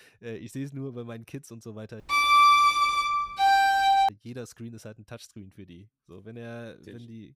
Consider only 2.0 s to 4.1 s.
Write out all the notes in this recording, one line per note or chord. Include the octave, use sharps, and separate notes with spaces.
D6
G5